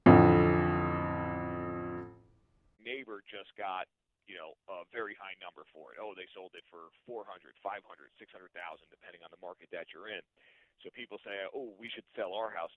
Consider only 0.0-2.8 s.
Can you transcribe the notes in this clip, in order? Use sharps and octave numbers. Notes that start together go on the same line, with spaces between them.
A1 F2 D3